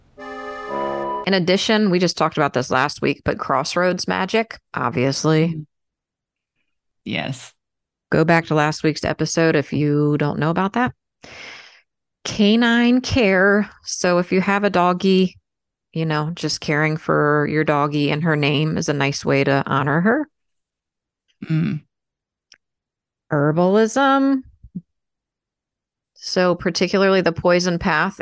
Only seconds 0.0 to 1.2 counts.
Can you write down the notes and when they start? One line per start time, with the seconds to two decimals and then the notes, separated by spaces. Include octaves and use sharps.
0.19 C4 G#4 D5
0.69 C#2 B5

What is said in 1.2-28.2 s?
in addition, we just talked about this last week, but crossroads magic, obviously. Yes. Go back to last week's episode if you don't know about that. Canine care. So if you have a doggy, you know, just caring for your doggy and her name is a nice way to honor her. Mm. Herbalism. So, particularly the poison path.